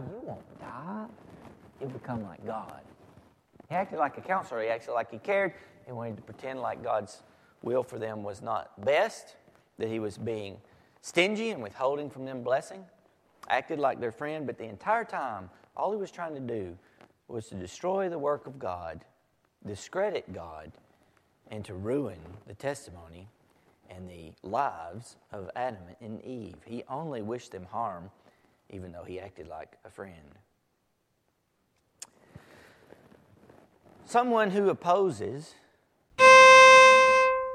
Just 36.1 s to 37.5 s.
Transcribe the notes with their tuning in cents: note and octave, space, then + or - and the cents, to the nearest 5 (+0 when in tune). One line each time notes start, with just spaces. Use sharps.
C5 -5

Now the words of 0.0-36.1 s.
You won't die. You'll become like God. He acted like a counselor. He acted like he cared. He wanted to pretend like God's will for them was not best, that he was being stingy and withholding from them blessing. Acted like their friend, but the entire time, all he was trying to do was to destroy the work of God, discredit God, and to ruin the testimony and the lives of Adam and Eve. He only wished them harm, even though he acted like a friend. Someone who opposes